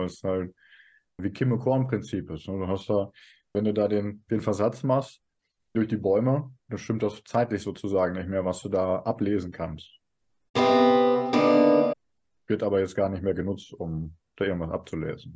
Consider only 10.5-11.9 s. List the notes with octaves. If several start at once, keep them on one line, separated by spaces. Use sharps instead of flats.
C3 B3 C4 E5
D3 D#3 A#3 B3 D4